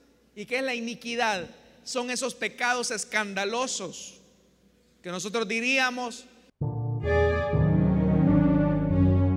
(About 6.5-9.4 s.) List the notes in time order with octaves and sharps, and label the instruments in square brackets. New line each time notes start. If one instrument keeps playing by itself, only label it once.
[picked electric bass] A#2 D3
[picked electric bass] E2 [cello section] G#4 D5
[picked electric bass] D2 A2 C3 [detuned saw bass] D#3 [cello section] F#3 C#4
[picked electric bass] G#1 D#3 [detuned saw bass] D4
[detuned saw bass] F#2 [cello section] C#4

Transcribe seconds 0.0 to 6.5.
¿Y qué es la iniquidad? Son esos pecados escandalosos que nosotros diríamos,